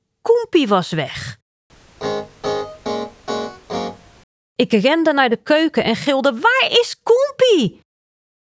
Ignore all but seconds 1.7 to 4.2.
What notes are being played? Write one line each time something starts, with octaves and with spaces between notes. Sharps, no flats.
G#2 D#3 G#3 C#4
G#2 D#3 G#3 C#4 D#5
A#2 G#3 C#4
A#2 G#3 C#4 F#4
G#2 F#3 A#3 C#4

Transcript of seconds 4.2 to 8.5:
Ik rende naar de keuken en gilde: Waar is Koempie?